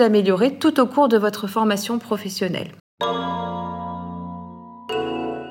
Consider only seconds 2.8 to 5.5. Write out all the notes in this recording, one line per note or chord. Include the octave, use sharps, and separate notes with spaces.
F2 A#3 D5 F5 A#5 B5 D6
E2 C#3 F#4 A4 B4 E7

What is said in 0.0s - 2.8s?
améliorer tout au cours de votre formation professionnelle.